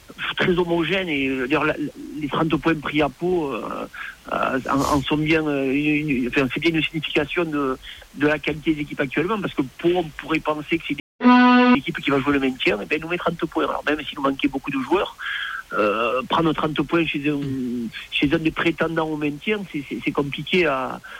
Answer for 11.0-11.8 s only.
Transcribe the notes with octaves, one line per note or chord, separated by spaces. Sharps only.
B3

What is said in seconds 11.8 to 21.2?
équipe qui va jouer le maintien, et eh bien nous met 30 points. Alors même s'il nous manquait beaucoup de joueurs, euh, prendre 30 points chez un, chez un des prétendants au maintien, c'est compliqué à,